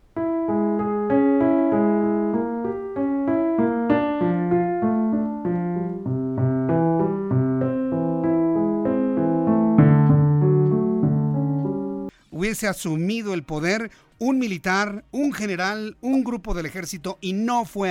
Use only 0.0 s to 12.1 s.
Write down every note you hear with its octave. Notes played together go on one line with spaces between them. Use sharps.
E4
G#3
G#4
C#4
E4
G#3
E4
A#3
G4
C#4
E4
A#3
D4
F3
F4
A3
D4
F3
G3
C3
C3
E3
G3
C3
C4
E3
E4
G#3
C4
E3
A3
D3
D3
F#3
A3
D3
C#4
G3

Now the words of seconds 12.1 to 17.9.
hubiese asumido el poder un militar, un general, un grupo del ejército, y no fue